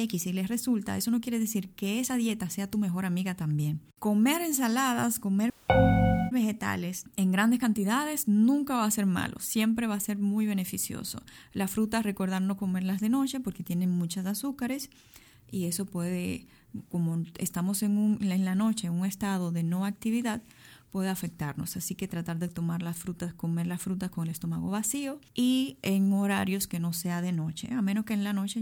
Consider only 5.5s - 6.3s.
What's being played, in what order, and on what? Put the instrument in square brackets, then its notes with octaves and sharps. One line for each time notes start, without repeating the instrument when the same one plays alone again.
[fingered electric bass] D#1 G#1 [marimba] F3 A3 C4 [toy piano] C5 [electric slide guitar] F#5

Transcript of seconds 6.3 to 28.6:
vegetales en grandes cantidades nunca va a ser malo, siempre va a ser muy beneficioso. Las frutas, recordar no comerlas de noche porque tienen muchas azúcares y eso puede, como estamos en, un, en la noche en un estado de no actividad, puede afectarnos. Así que tratar de tomar las frutas, comer las frutas con el estómago vacío y en horarios que no sea de noche, a menos que en la noche